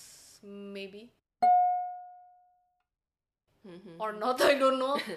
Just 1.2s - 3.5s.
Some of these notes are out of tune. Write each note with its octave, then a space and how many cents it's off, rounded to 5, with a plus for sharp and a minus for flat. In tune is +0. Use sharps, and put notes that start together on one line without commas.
F#5 -45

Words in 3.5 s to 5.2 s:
Mhm. or not I don't know.